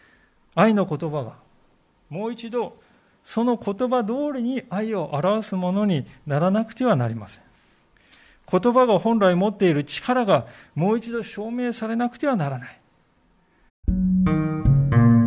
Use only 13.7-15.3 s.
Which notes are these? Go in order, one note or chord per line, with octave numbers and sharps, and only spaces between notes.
F#3
D#3
C#3
A#2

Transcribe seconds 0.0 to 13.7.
愛の言葉が、もう一度、その言葉通りに愛を表すものにならなくてはなりません。言葉が本来持っている力がもう一度証明されなくてはならない。